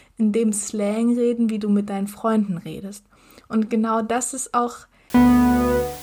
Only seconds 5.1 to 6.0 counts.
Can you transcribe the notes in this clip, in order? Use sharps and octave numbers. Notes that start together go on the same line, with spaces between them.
D2 B3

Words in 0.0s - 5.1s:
in dem Slang reden, wie du mit deinen Freunden redest. Und genau das ist auch